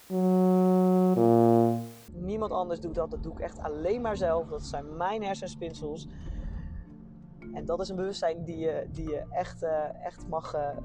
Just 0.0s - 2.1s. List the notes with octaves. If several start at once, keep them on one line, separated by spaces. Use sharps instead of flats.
F#3
A#2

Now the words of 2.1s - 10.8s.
niemand anders doet dat. Dat doe ik echt alleen maar zelf. Dat zijn mijn hersenspinsels. En dat is een bewustzijn die je, die je echt, uh, echt mag, uh,